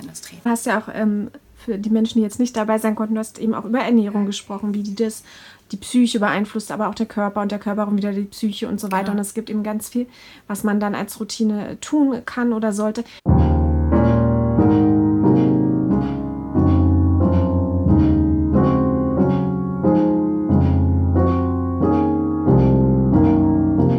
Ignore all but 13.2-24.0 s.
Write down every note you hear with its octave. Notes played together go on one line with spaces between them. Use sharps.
D#2 C#3 F3
A#2 G#3 C#4
G#2 D#3 G#3 D#4 A#4
C3 F#3 A#3 D#4 G#4
C#2 C#3 G#3
F2 C#3 G#3 D#4 F#4
F#2 F3 C4 F4
D#2 C#3 G#3 D#4
C#3 F3 G#3 C4 F#4
C#3 F#3 C#4
F3 G#3 D#4 G#4 C5
F2 C#3 F3 G#3
F3 C4 F#4 C5
D#3 A#3 C#4 G#4
C2 C3 F3 G#3
F#2 D#3 A#3
C3 F3 A#3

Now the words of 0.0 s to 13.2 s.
Industrie. Du hast ja auch ähm, für die Menschen, die jetzt nicht dabei sein konnten, du hast eben auch über Ernährung gesprochen, wie die das die Psyche beeinflusst, aber auch der Körper und der Körper und wieder die Psyche und so weiter. Ja. Und es gibt eben ganz viel, was man dann als Routine tun kann oder sollte.